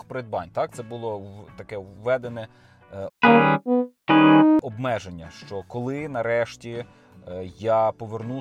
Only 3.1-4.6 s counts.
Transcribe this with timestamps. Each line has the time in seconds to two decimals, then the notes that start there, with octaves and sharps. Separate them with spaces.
3.23 D#3 G3 A#3 C#4 G#4 B4
3.67 B3
4.09 D#3 G3 C#4 D#4 G#4 B4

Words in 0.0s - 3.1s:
придбань. Так, це було таке введене. Е,